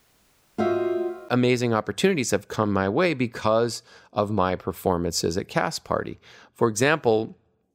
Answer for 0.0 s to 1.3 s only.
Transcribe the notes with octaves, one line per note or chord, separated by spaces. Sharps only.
F4 F#4 C5 D#5 E5